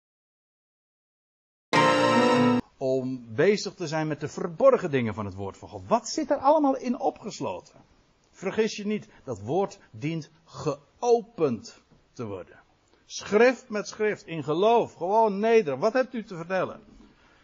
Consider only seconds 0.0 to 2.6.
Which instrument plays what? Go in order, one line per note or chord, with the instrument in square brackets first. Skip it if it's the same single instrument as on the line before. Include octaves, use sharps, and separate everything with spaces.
[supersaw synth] A#2 A#5 E6 [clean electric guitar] D3 [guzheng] F3 A#4
[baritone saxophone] B3